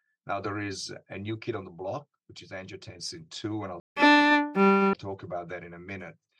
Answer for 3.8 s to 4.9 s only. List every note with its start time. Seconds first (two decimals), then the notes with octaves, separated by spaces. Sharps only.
3.98 D4
4.56 G3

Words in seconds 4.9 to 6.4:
talk about that in a minute.